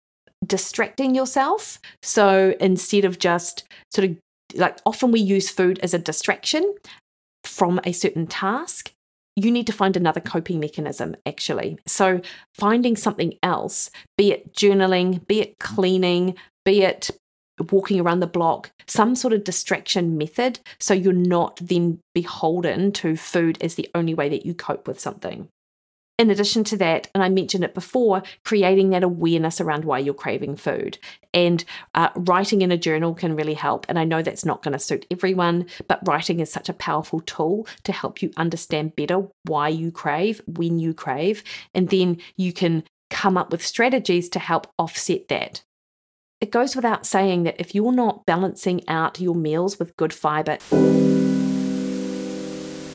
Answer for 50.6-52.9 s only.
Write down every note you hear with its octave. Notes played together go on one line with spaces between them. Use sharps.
D#3 G3 C4 B4